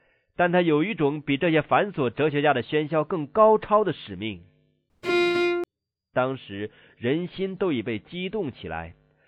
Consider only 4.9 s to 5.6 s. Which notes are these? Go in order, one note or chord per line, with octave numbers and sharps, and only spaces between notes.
F4